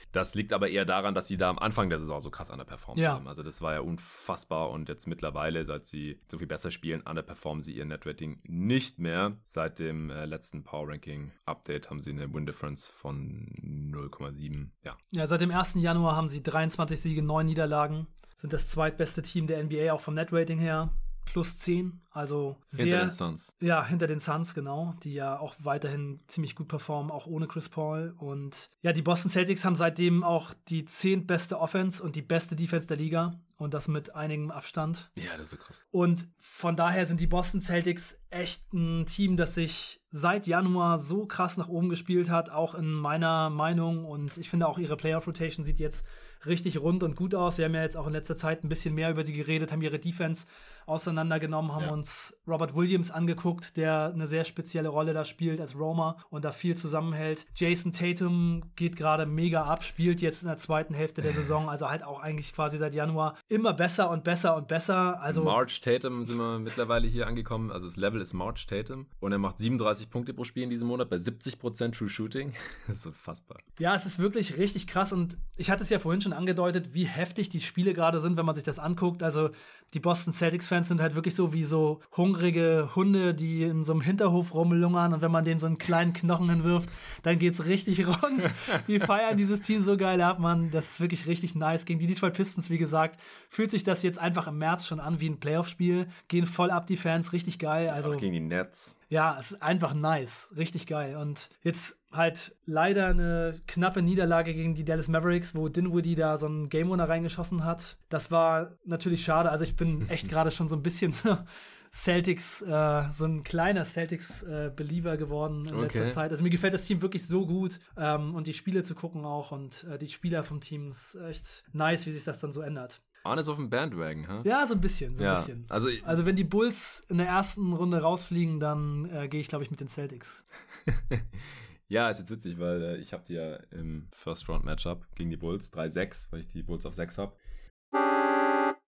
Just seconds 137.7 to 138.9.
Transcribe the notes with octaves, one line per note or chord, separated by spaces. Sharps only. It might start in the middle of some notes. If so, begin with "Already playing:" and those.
C#4 D4 G4 G#4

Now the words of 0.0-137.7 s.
Das liegt aber eher daran, dass sie da am Anfang der Saison so krass underperformt Ja. haben. Also das war ja unfassbar. Und jetzt mittlerweile, seit sie so viel besser spielen, underperformen sie ihr Netrating nicht mehr. Seit dem äh, letzten Power Ranking Update haben sie eine Win Difference von 0,7. Ja, Ja, seit dem 1. Januar haben sie 23 Siege, 9 Niederlagen. Sind das zweitbeste Team der NBA auch vom Netrating her. Plus 10. Also hinter sehr. den Suns. Ja, hinter den Suns, genau, die ja auch weiterhin ziemlich gut performen, auch ohne Chris Paul. Und ja, die Boston Celtics haben seitdem auch die zehntbeste Offense und die beste Defense der Liga. Und das mit einigem Abstand. Ja, das ist so krass. Und von daher sind die Boston Celtics echt ein Team, das sich seit Januar so krass nach oben gespielt hat, auch in meiner Meinung. Und ich finde auch ihre Playoff Rotation sieht jetzt richtig rund und gut aus. Wir haben ja jetzt auch in letzter Zeit ein bisschen mehr über sie geredet, haben ihre Defense auseinandergenommen, haben Ja. uns Robert Williams angeguckt, der eine sehr spezielle Rolle da spielt als Roamer und da viel zusammenhält. Jason Tatum geht gerade mega ab, spielt jetzt in der zweiten Hälfte der Saison, also halt auch eigentlich quasi seit Januar immer besser und besser und besser. Also March Tatum sind wir mittlerweile hier angekommen. Also das Level ist March Tatum und er macht 37 Punkte pro Spiel in diesem Monat bei 70% True Shooting. das ist unfassbar. Ja, es ist wirklich richtig krass und ich hatte es ja vorhin schon angedeutet, wie heftig die Spiele gerade sind, wenn man sich das anguckt. Also die Boston Celtics Fans sind halt wirklich so wie so hungrige Hunde, die in so einem Hinterhof rumlungern und wenn man denen so einen kleinen Knochen hinwirft, dann geht's richtig rund. die feiern dieses Team so geil ab, man. Das ist wirklich richtig nice. Gegen die Detroit Pistons, wie gesagt, fühlt sich das jetzt einfach im März schon an wie ein Playoff-Spiel. Gehen voll ab die Fans, richtig geil. Also gegen die Nets. Ja, es ist einfach nice, richtig geil. Und jetzt halt leider eine knappe Niederlage gegen die Dallas Mavericks, wo Dinwiddie da so einen Game Winner reingeschossen hat. Das war natürlich schade. Also ich bin echt gerade schon so ein bisschen Celtics, äh, so ein kleiner Celtics-Believer äh, geworden in okay. letzter Zeit. Also mir gefällt das Team wirklich so gut ähm, und die Spiele zu gucken auch und äh, die Spieler vom Team ist echt nice, wie sich das dann so ändert. Arne ist auf dem Bandwagon, hä? Ja, so ein bisschen, so ein bisschen. Also, also wenn die Bulls in der ersten Runde rausfliegen, dann äh, gehe ich, glaube ich, mit den Celtics. ja, ist jetzt witzig, weil äh, ich habe die ja im First-Round-Matchup gegen die Bulls 3-6, weil ich die Bulls auf 6 habe.